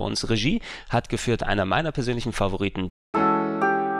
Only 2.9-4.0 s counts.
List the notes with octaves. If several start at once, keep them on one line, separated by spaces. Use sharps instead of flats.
E3 G#3 C#4 F#4 A4
G4